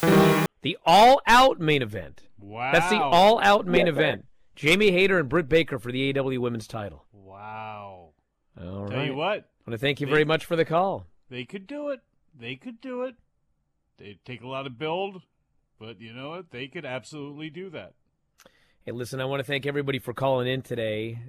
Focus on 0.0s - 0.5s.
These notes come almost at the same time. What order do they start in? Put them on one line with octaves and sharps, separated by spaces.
E3 G3 D#3